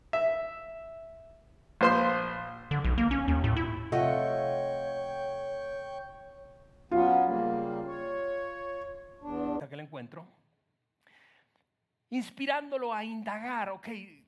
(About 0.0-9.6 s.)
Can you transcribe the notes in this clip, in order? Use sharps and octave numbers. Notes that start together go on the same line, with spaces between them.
E5
A#1 C5 C6
D3
B1
A#3
C#4
D#2
A2
E4
C3 A3 F4 C#5 D#5 F#5 G5 C#6
F#3 B3 C#4 F4
C#3 G3 A#3
C#5
E2 D4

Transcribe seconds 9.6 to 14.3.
de aquel encuentro, inspirándolo a indagar, ok,